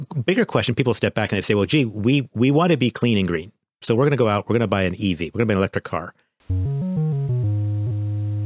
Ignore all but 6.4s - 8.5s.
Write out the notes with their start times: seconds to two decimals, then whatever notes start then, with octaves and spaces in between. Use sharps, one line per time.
6.49 F#2
6.65 C#3
6.82 F#3
6.96 D#3
7.12 C#3
7.29 B2
7.43 G#2
7.87 B2
7.91 G#2